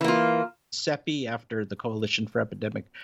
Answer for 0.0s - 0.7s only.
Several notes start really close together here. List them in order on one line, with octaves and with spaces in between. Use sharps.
E3 A#3 F4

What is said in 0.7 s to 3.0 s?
CEPI after the Coalition for Epidemic